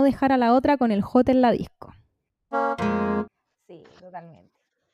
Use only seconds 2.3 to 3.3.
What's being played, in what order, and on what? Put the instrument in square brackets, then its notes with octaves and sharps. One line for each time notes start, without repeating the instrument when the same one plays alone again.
[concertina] A#3 C#4
[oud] F2 G#3 [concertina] A#3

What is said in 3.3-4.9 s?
Sí, totalmente.